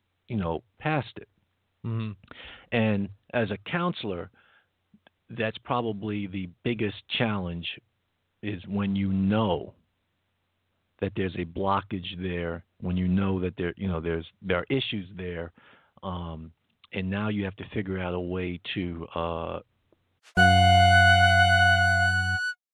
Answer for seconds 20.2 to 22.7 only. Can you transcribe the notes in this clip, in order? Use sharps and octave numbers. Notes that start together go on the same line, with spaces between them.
F#2 F5 F#5 F#6